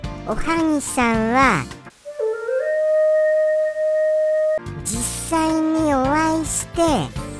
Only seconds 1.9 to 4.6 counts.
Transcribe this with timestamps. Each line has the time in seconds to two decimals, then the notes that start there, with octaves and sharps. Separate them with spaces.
2.06 D5
2.20 A4
2.33 A#4
2.48 C5
2.61 D#5
3.73 D#5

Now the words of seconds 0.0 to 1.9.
おはぎさんは